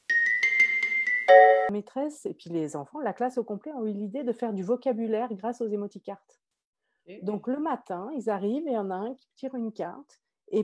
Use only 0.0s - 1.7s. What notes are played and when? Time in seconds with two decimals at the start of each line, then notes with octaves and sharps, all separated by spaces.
0.10 A#6
0.26 B6
0.43 C7
0.60 C7
0.83 C7
1.07 B6
1.28 A4 C#5 F#5 A#6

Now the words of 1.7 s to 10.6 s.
maîtresse et puis les enfants, la classe au complet ont eu l'idée de faire du vocabulaire grâce aux émoticartes. Donc le matin, ils arrivent et il y en a un qui tire une carte. Et